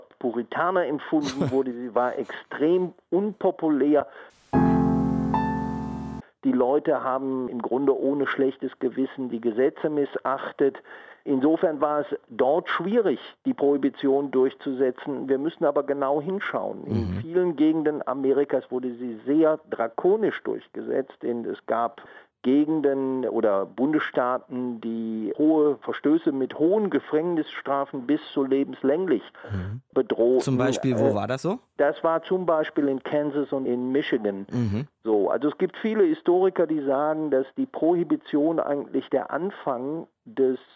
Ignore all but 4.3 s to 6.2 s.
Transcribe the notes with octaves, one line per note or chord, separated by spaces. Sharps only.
D2 C3 F3 A3 C4 G#5
A5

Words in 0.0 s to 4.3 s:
Puritaner empfunden wurde. Sie war extrem unpopulär.